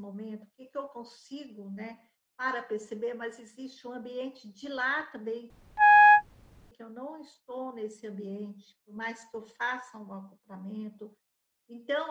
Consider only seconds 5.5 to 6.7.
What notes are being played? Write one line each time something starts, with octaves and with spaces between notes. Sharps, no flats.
G#5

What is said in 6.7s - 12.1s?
que eu não estou nesse ambiente, por mais que eu faça um acoplamento. Então